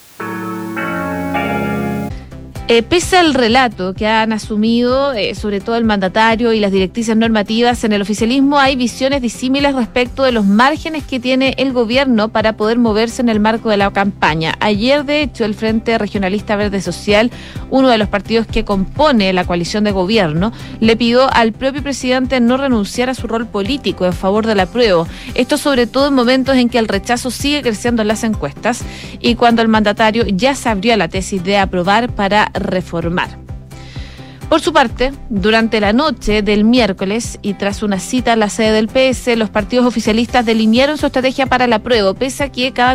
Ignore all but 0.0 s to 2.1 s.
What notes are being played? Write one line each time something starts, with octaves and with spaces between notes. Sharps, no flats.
A2 F#3 A4
F2 A3 C#4 F#4
C#2 F#4 A#4 D5 F5 G#5